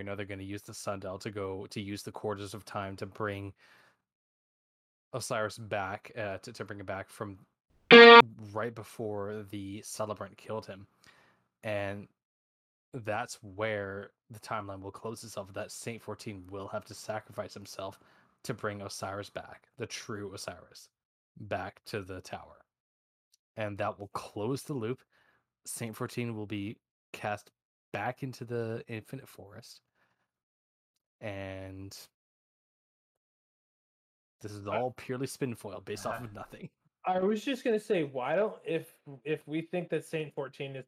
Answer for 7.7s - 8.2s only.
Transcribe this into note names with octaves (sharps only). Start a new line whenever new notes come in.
A#3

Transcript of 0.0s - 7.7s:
another going to use the sundial to go to use the corridors of time to bring Osiris back uh, to to bring him back from